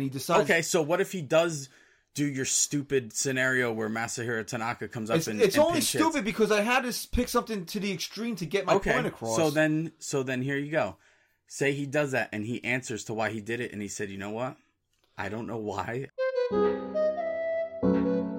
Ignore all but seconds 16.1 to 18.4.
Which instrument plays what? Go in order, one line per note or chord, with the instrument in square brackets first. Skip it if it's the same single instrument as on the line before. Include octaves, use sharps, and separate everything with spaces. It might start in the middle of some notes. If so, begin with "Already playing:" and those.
[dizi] C5
B4
[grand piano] G3 C4 E4 [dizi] G#4
[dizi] D#5
F5
E5
[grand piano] F#3 A3 C#4 [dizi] B4
[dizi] B4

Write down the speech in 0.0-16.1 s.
he decides. Okay, so what if he does do your stupid scenario where Masahiro Tanaka comes up It's, and it's and only pinch hits? stupid because I had to pick something to the extreme to get my point across. So then, so then here you go. Say he does that and he answers to why he did it, and he said, "You know what? I don't know why.